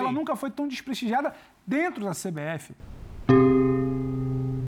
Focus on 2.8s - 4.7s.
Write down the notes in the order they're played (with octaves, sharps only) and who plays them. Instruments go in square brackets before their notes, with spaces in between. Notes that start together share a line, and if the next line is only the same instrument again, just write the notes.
[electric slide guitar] C3 G#4 [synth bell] C4 G4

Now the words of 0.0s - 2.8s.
Ela nunca foi tão desprestigiada dentro da CBF.